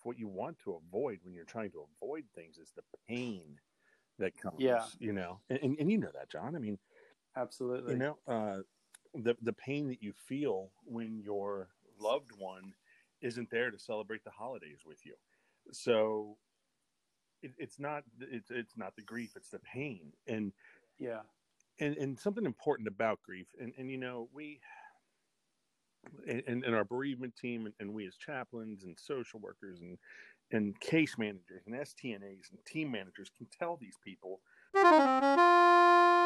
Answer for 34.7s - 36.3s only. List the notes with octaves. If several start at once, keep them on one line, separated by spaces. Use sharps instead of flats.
G4
F4
D#4
C#4
C4
C#4
F4